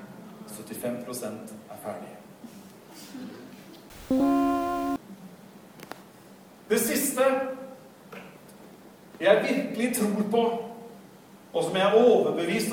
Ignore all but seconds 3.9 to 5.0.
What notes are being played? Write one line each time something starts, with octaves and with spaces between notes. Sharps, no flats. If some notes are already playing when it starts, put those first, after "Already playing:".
C4
C#4 F4